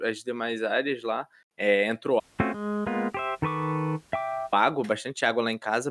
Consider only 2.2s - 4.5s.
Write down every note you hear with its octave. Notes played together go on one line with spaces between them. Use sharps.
A3 C4 C#4 F4 F#4
G#3
G#3 A#3 B3 F4
G4 C5 E5
D#3 A4 B4 C#6 D6
E5 G5 D6